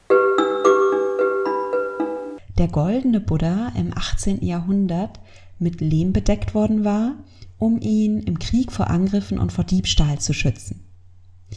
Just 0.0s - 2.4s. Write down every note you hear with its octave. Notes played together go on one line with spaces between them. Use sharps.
G4 B4
D4 E6
G4 B4 D6
D4
G4 B4
D4 B5
B4
D4